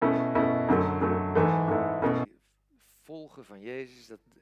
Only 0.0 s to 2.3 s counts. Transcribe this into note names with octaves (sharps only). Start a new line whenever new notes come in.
B2 A3 C#4 E4
B2 A3 C#4 E4
F#2 D3 F#3 A3
F#2 D3 F#3 A3
G#2 E3 A3 E4
G#2 E3 A3 E4
B2 A3 C#4 E4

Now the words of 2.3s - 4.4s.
volgen van Jezus, dat